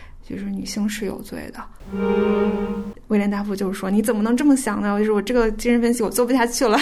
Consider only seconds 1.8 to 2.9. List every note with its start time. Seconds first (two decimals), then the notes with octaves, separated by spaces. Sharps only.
1.91 G3 G#3 A#4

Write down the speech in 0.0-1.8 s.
就是女性是有罪的。